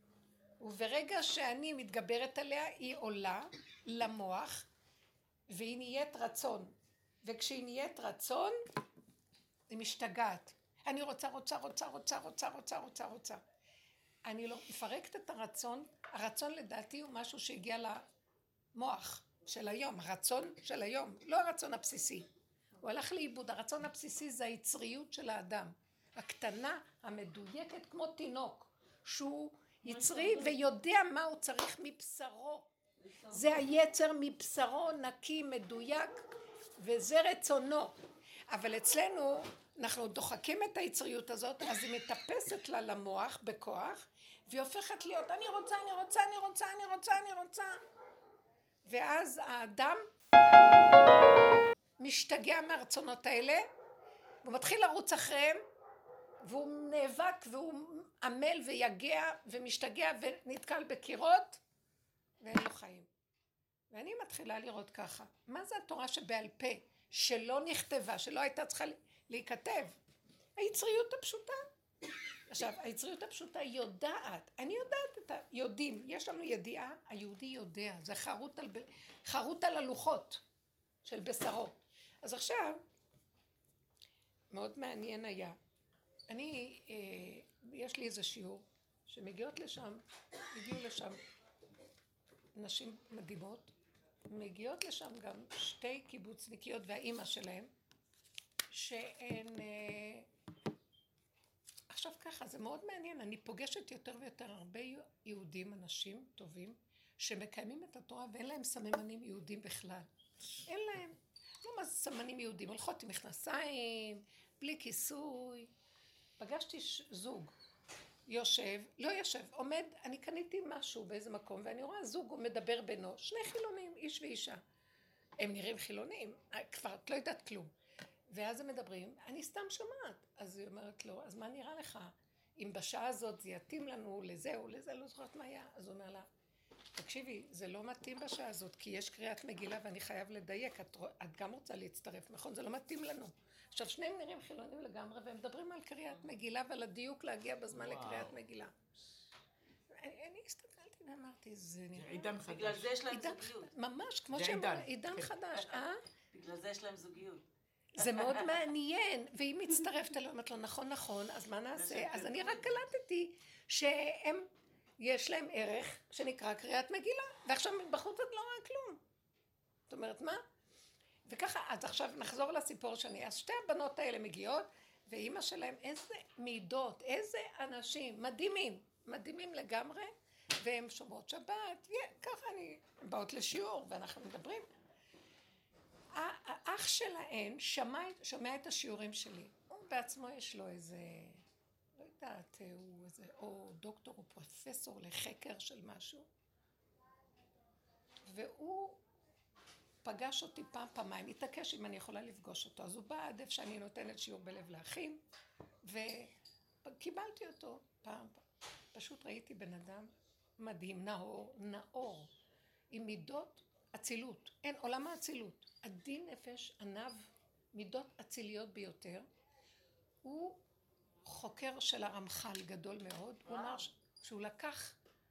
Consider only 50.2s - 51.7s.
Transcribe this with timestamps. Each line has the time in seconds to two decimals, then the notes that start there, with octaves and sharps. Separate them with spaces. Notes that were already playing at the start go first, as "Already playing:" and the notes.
50.33 F5 G#5
50.53 F5 G#5
50.72 F5 G#5
50.92 C#5 F5
51.07 B4 D#5
51.22 A#4 C#5
51.36 A#4
51.52 A#4